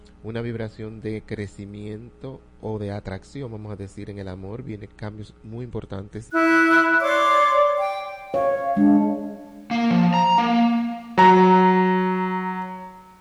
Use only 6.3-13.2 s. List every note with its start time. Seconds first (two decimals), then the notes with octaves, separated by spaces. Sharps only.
6.33 E4 F#6
7.01 C#5 D5 C6 D6
7.78 G5
8.34 C#5 F5
8.77 G#3 D4
9.71 A#3
9.91 F3
10.14 A#5
10.38 A#3
11.18 F#3 A#5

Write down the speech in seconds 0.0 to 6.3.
una vibración de crecimiento o de atracción, vamos a decir, en el amor. Vienen cambios muy importantes